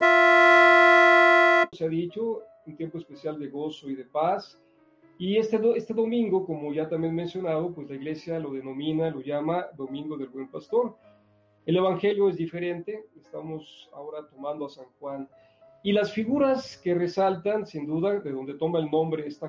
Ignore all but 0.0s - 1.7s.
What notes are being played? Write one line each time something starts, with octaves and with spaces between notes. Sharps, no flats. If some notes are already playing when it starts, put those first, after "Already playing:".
F4 E5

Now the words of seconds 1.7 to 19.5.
se ha dicho, un tiempo especial de gozo y de paz. Y este, este domingo, como ya también mencionado, pues la iglesia lo denomina, lo llama Domingo del Buen Pastor. El Evangelio es diferente, estamos ahora tomando a San Juan. Y las figuras que resaltan, sin duda, de donde toma el nombre esta